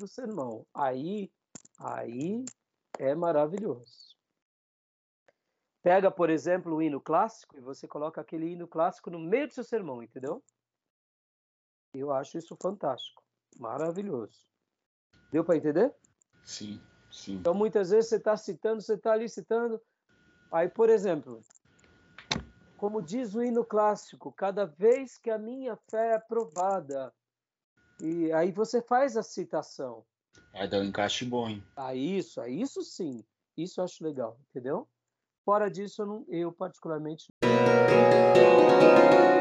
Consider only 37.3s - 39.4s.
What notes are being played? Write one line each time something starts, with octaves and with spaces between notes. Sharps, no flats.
B2 F#3 A#3 B4
A#4
B2 F#3 A#3 G#4
G#4
F3 G#3 B3 F#4
D#4
C#4
F3 G#3 B3 D#4
F4
F#4